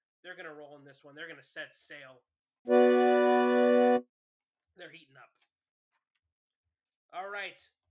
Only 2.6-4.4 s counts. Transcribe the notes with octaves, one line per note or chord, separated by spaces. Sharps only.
B3 F#4 B4 D5